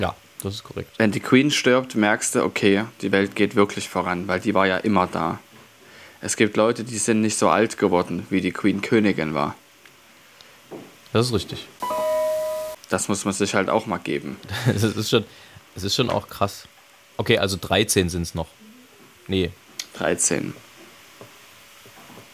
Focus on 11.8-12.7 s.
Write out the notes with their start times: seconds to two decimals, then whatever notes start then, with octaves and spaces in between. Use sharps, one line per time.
11.82 B5
11.90 D#5
11.98 B5